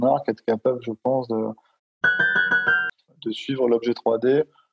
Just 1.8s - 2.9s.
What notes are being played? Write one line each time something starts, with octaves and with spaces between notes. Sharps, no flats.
F#6 G#6
G6 A6
F#6 G#6
F#6 G#6
F6 G6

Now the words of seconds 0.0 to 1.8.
arc, être capable, je pense, de,